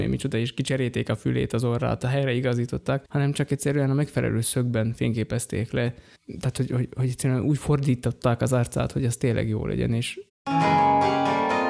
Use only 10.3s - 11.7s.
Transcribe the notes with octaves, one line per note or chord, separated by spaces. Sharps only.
E3 C#4
F#2 C#3 G#3 A#3 B4
C#5
C#4 G4 F5 F#5
G3 A3 A#3 C5
C4 F4 D#5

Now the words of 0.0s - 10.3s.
én micsoda, és kicserélték a fülét, az orrát, a helyre igazították, hanem csak egyszerűen a megfelelő szögben fényképezték le. Tehát, hogy, hogy, hogy egyszerűen úgy fordították az arcát, hogy az tényleg jó legyen, és